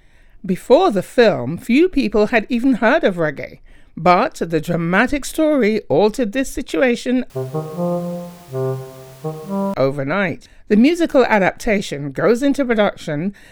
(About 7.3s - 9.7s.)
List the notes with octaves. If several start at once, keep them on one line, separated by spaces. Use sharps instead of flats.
C3
D#3
F3
C3
D#3
G3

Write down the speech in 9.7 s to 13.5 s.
overnight. The musical adaptation goes into production